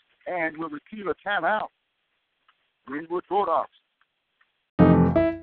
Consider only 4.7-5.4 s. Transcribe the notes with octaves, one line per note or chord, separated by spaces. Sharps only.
F2 C3 E3 A3 D#4
E4